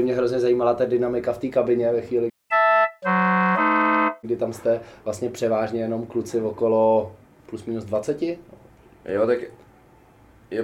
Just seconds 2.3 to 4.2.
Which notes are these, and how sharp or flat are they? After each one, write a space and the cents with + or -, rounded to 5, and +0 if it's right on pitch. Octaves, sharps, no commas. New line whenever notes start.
E5 +0 A5 +0
F#3 +0 C5 -20
A3 +0 D#4 +0 C5 -40